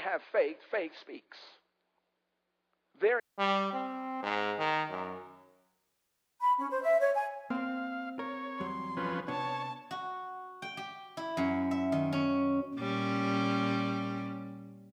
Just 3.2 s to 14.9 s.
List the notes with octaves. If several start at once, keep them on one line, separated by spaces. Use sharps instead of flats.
G3
C4
G#2
D#3
F#2
B5
C#4
C5
E5
C#5
G#5
A#3 C4 F5 C6
A#4 C#5
E2 F#3 G3 C6
F3 C#4 B4
C3 B3 D4 C#5 A5
F#4
G5
G4
E4
F#2
E5
D#3
C#4
A#2 G3 C#4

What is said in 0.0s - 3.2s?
have faith, faith speaks. There